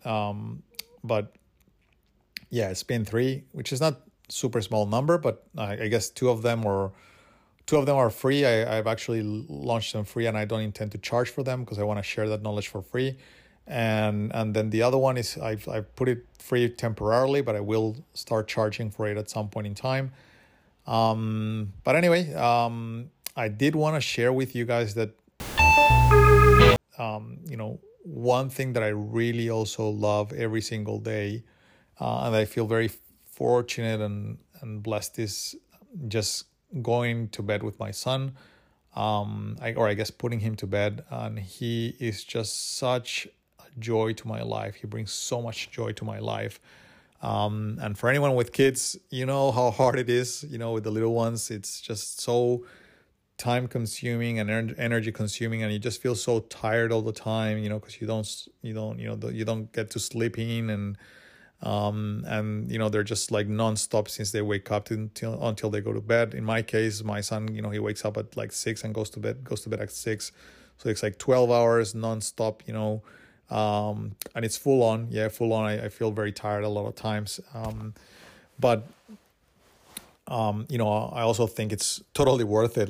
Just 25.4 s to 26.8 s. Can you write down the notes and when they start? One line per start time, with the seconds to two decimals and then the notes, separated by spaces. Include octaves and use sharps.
25.59 D#2 A5
25.77 D4
25.90 B1
26.11 G#4
26.60 A2 B4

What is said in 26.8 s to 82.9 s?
um, you know one thing that I really also love every single day, uh, and I feel very fortunate and and blessed is just going to bed with my son um, I, or I guess putting him to bed. And he is just such a joy to my life. He brings so much joy to my life. Um, and for anyone with kids, you know how hard it is, you know, with the little ones. It's just so time consuming and energy consuming and you just feel so tired all the time you know because you don't you don't you know you don't get to sleep in and um, and you know they're just like nonstop since they wake up until until they go to bed. In my case, my son, you know, he wakes up at like six and goes to bed goes to bed at six, so it's like twelve hours nonstop. You know, um, and it's full on. Yeah, full on. I, I feel very tired a lot of times, um, but um, you know, I also think it's totally worth it.